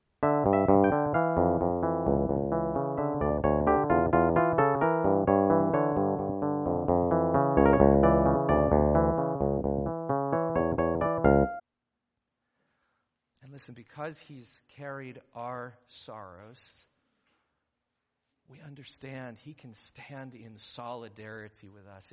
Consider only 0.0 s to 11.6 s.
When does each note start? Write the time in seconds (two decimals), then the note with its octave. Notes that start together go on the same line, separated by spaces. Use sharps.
0.23 D3 E5
0.46 G2
0.53 E5
0.68 G2
0.84 G5
0.92 D3
1.14 E3 F5
1.37 F2
1.61 F2
1.83 E3
2.07 C#2
2.29 C#2
2.52 E3
2.75 C#3
2.98 D3 E5
3.21 D2 D5
3.44 D2 C#5
3.67 D3 G4
3.90 E2 F4
4.13 E2 F4
4.36 E3 F4
4.58 C#3 A4
4.81 E3 A#4
5.04 G2
5.27 G2 C#5
5.50 E3
5.73 D3 C#5
5.97 G2
6.19 G2
6.42 D3
6.66 F2
6.88 F2
7.11 E3
7.34 C#3
7.57 C#2 C#5
7.66 A#4
7.73 C#5
7.80 C#2
8.03 E3 D5
8.26 C#3
8.49 D2 D5
8.72 D2
8.95 E3
9.18 C#3
9.41 C#2
9.64 C#2
9.86 E3
10.09 C#3
10.33 E3 C#5
10.56 E2 C#5
10.78 E2 C#5
11.01 E3 D5
11.24 C#2 F5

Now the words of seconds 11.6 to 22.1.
And listen, because he's carried our sorrows, we understand he can stand in solidarity with us.